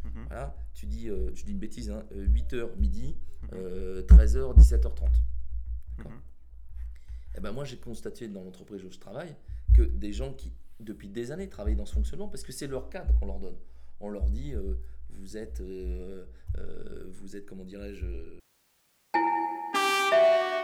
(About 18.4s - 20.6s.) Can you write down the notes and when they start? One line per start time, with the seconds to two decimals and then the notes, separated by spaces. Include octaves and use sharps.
19.14 E4 G#5
19.74 D4 G4 D6
20.12 F#4 E5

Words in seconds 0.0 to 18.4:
voilà, tu dis, euh, je dis une bêtise, hein, 8h midi, Mhm. euh, 13h, 17h30. D'accord Mhm. Eh ben moi, j'ai constaté dans l'entreprise où je travaille que des gens qui, depuis des années, travaillent dans ce fonctionnement parce que c'est leur cadre qu'on leur donne. On leur dit, euh, vous êtes, euh, euh, vous êtes, comment dirais-je,